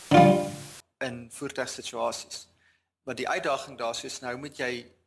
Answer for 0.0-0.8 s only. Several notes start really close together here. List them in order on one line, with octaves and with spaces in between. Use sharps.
D3 F4 G3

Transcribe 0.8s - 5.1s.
in voertuigsituasies. Maar die uitdaging daarso is nou moet jy